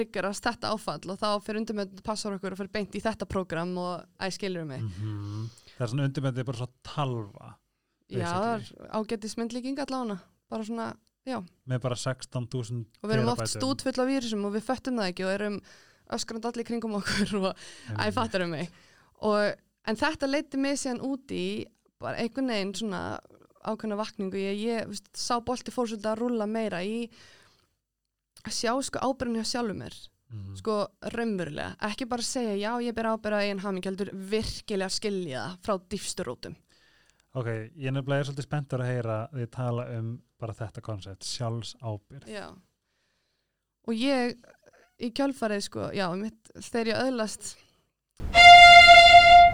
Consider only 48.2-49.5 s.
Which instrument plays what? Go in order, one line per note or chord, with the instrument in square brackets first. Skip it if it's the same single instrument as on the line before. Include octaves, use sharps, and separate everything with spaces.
[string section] F5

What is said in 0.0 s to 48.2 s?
triggerast þetta áfall og þá fyrir undirmöndunir passa okkur og fyrir beint í þetta prógram og æ, skilur mig. Mhm. það er svona undir meðvitund bara svo talva já, það er ágættis myndlíking allavega bara svona, já, með bara 16.000 og við erum oft stútfull af vírusum og við föttum það ekki og erum öskrand allir kringum okkur og æ, fattar um mig. Og, en þetta leiti mig síðan út í bara einhvern veginn svona ákveðna vakningu, ég, ég veist, sá bolti fór svolítið að rúlla meira í að sjá sko ábyrðin hjá sjálfum mér. Mhm. sko raunverulega, ekki bara segja já ég ber ábyrða einn haming heldur virkilega skilja það frá dýfsturótum ok, ég nefnilega er svolítið spenntur að heyra því tala um bara þetta koncept, sjálfs ábyrð já, og ég í kjölfarið sko, já, mitt, þegar ég öðlast